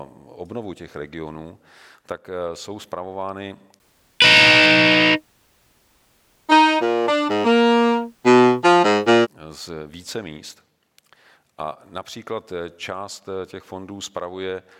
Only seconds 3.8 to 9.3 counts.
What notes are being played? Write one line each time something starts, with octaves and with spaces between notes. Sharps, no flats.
D#4 B4
D#4
A#2
D4
G#2
A#3
B2
F3
G#2
A#2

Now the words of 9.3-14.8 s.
z více míst. A například část těch fondů spravuje